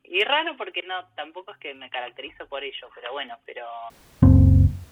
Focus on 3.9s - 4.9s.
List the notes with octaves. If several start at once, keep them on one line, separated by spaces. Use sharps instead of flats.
F#1 C#2 C4